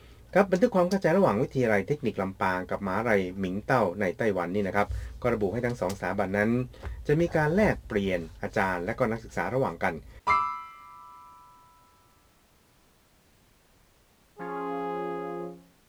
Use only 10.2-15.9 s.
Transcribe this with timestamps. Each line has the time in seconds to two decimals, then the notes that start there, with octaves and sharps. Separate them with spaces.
10.27 B5 D6 E6 C7
14.39 F3 C#4 F4 G#4